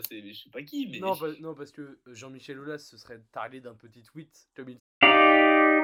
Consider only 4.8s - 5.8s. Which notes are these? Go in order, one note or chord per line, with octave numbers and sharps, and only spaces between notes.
D#4 G4 D5 F5